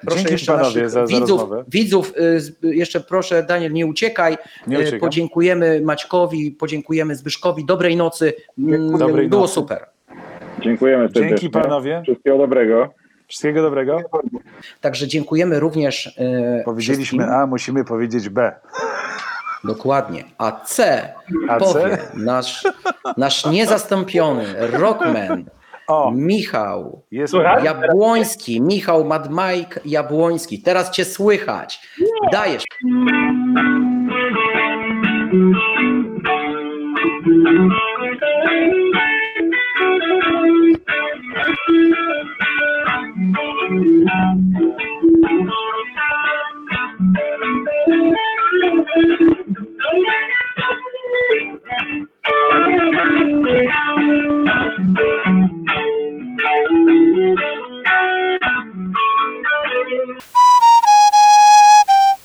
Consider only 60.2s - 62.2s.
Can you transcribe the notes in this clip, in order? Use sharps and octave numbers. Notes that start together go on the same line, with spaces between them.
B5
A#5
A#5
G#5
G#5
G5